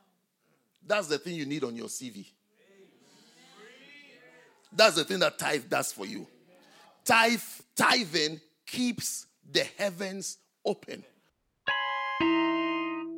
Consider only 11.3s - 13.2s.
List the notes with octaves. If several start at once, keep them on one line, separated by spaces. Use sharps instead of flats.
C#5 G#5 B5 C6
D#4 E4 E5 A#5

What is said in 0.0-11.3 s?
That's the thing you need on your CV. That's the thing that tithe does for you. Tithe, tithing keeps the heavens open